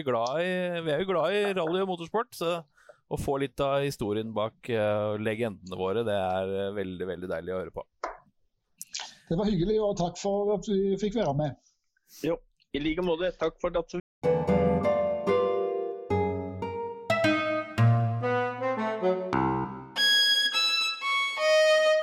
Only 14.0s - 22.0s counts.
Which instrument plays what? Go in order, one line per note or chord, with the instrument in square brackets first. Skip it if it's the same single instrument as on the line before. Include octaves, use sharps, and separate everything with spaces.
[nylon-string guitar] D#2 D3 E3 F#5
E2 D3 F3 G3 B4 F5
A3 F4 D5 F5 F#5
F4 G4 A#4 B4 F5
F#2 G#4
A#4
[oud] E5
D#4
A#2
[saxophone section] B3
C4
A3
F#3
[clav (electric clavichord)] C2
[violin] G#6
E6
C#6
D#5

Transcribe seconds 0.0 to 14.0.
glad i, vi er jo glad i rally og motorsport, så å få litt av historien bak eh, legendene våre, det er eh, veldig, veldig deilig å høre på. Det var hyggelig, og takk for at du fikk være med. Jo, i like måte. Takk for at du